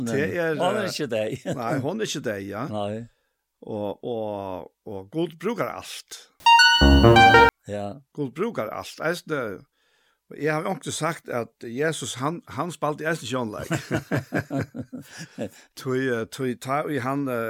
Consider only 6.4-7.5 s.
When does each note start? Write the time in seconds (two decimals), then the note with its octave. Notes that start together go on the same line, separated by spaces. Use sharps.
6.46 A#5
6.59 F#6
6.81 C#2
7.04 A#2
7.16 G5
7.34 A#4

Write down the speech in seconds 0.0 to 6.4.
Det är, hon är inte dig. nej, hon är inte det, ja. Nej og, og, og god brukar alt.